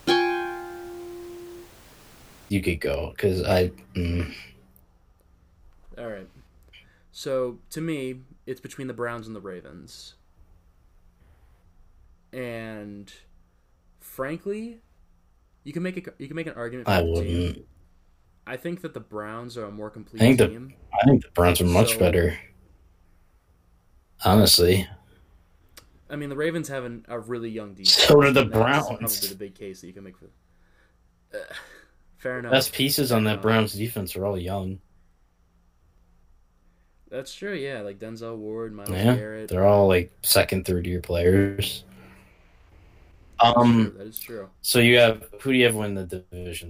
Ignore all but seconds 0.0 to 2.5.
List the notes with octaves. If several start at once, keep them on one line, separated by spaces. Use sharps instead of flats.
F4 G5 G#5 C#6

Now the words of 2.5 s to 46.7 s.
you could go because I. Mm, all right. So to me, it's between the Browns and the Ravens. And frankly, you can make a you can make an argument for I wouldn't. I think that the Browns are a more complete I think the- team. I think the Browns are much So- better. Honestly, I mean, the Ravens have an, a really young defense. So do the Browns. Probably the big case that you can make for. Uh, fair enough. best pieces on that Uh, Browns defense are all young. That's true. Yeah, like Denzel Ward, Myles Yeah, Garrett. they're all like second, third year players. Um. that is true. So you have who do you have win the division?